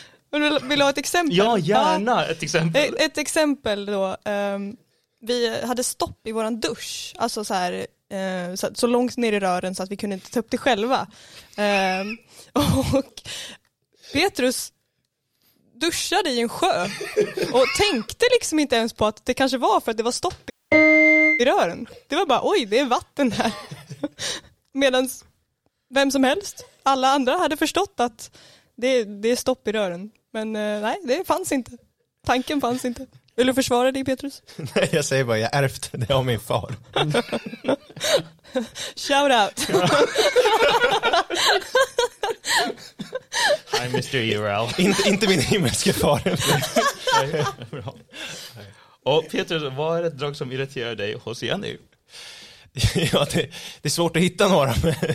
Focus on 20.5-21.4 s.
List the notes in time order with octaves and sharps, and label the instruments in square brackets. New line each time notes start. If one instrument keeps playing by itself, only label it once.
[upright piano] D#4 [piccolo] C7